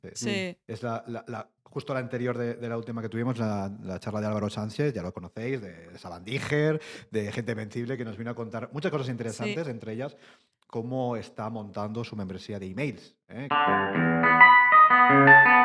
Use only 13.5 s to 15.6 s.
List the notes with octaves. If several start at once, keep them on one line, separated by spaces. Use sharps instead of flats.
D3
G2
E2
B3
B5
D#5
B3
C#3
A5
B3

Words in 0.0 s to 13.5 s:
sí. Es la, justo la anterior de, la última que tuvimos, la, charla de Álvaro Sánchez, ya lo conocéis, de Sabandíger, de gente invencible, que nos vino a contar muchas cosas interesantes, entre ellas cómo está montando su membresía de emails, ¿eh?